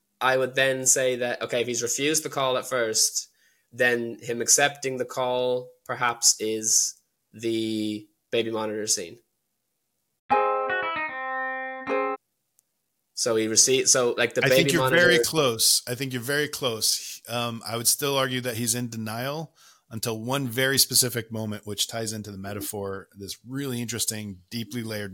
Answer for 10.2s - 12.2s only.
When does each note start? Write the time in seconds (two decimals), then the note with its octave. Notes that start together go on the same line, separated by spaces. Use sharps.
10.30 C4 G#4 C5 D#5 G#5
10.70 F#4
10.83 E4
10.96 D#4
11.09 C4
11.87 C4 C#4 G#4 C5